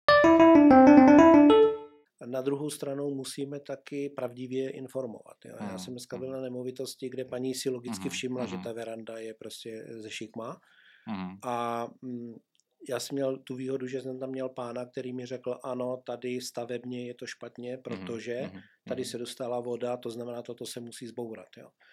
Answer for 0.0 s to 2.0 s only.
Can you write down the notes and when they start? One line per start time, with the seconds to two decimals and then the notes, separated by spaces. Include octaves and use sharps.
0.08 D5
0.24 E4
0.39 E4
0.55 D4
0.71 C4
0.87 D4
0.97 C4
1.08 D4
1.18 E4
1.34 D4
1.50 A4